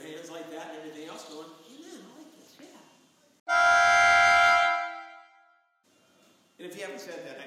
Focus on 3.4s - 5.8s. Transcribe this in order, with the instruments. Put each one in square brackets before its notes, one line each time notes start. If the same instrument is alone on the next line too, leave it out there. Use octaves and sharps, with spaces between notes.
[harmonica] E4 F5 G5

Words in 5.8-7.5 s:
And if you haven't said that,